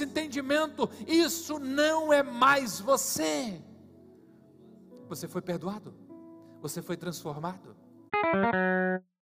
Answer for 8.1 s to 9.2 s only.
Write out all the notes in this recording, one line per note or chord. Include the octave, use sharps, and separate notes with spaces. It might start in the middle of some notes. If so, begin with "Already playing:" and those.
G#4
E4
G3
A#3
F#3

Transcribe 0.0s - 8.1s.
entendimento: isso não é mais você. Você foi perdoado, você foi transformado.